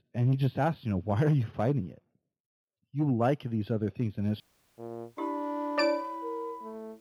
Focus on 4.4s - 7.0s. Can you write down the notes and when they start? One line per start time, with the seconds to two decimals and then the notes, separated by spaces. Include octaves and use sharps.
4.78 A#2
5.18 D4 E4 G4 B5
5.78 E4 C#5 D5 A5 D7
6.23 A#4
6.62 A3